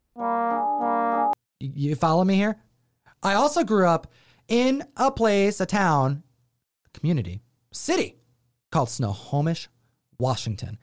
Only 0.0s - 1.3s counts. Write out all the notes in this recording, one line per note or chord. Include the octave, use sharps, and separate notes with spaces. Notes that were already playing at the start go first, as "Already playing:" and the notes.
G3 A#3
D4 G#4
G3 A#3
D4 G#4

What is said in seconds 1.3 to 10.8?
You follow me here? I also grew up in a place, a town, a community, city called Snohomish, Washington.